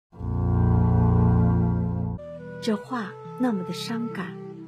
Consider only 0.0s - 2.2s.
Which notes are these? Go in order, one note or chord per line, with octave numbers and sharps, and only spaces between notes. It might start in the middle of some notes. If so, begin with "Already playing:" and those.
A#1 F2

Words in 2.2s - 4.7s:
这话那么的伤感，